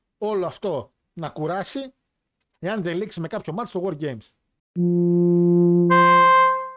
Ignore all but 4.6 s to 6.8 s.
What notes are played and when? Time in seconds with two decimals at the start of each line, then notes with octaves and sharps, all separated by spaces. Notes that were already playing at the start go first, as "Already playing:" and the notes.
4.77 F3
5.91 C5